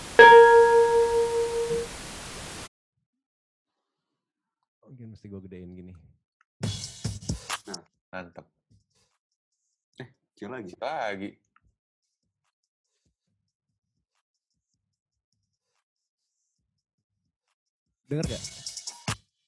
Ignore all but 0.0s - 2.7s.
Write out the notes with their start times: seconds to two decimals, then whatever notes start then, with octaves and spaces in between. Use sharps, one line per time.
0.19 A#4 G#6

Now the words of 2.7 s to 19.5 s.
Mungkin mesti gue gedein gini. Mantap. Kecil lagi. Lagi. Denger gak?